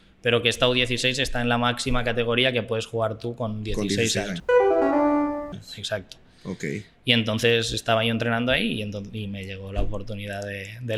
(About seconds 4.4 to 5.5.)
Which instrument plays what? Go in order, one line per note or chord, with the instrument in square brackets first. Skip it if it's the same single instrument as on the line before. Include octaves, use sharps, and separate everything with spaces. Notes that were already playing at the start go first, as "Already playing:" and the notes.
[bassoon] B4
G4
E4
C#4
D4